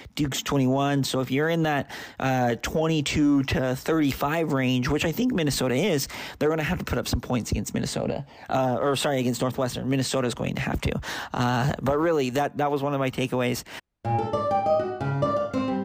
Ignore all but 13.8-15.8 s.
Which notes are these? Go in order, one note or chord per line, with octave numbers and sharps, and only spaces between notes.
A#2
A4
D5
G5
D#5
F#4
C#3
D5
F5
C4
G3